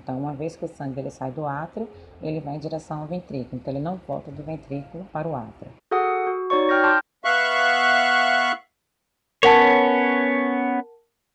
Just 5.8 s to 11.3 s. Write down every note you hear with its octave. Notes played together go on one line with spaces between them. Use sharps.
F#4 G#4 A4 F#5 D#6
F#4
D#4 F#4 C#5 D5 C#6
G5 F6 G6 A#6
A5 C6 D6 F6 G6
B3 E5 F5 C#6 F#6
B3 C#4 A#4 C#5 F#5 A5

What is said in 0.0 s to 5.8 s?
Então, uma vez que o sangue ele sai do átrio, ele vai em direção ao ventrículo, então ele não volta do ventrículo para o átrio,